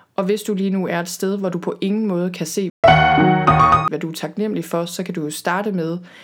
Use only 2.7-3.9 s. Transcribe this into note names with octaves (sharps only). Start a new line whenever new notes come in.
E5
D#2 F#5
D#3 F#3
D#2 D#6
C#6
D#6